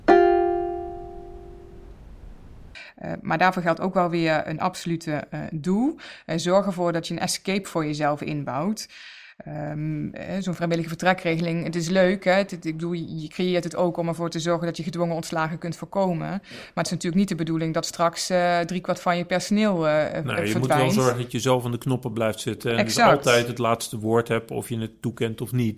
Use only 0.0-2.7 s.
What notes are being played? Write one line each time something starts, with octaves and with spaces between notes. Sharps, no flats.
F4 G4